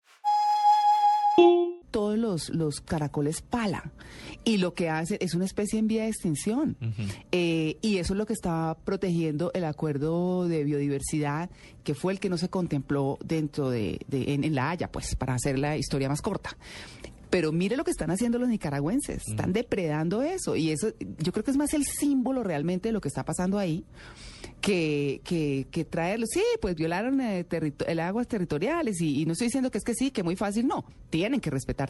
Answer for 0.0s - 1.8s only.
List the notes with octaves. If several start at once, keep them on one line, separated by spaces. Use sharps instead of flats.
G#5
F4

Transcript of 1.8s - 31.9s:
todos los, los caracoles pala. Y lo que hace es una especie en vía de extinción. eh, y eso es lo que está protegiendo el acuerdo de biodiversidad, que fue el que no se contempló dentro de, de en, en La Haya, pues, para hacer la historia más corta. Pero mire lo que están haciendo los nicaragüenses, están depredando eso. Y eso yo creo que es más el símbolo realmente de lo que está pasando ahí que, que, que traerlo. Sí, pues violaron eh, el aguas territoriales y, y, no estoy diciendo que es que sí, que muy fácil, no. Tienen que respetar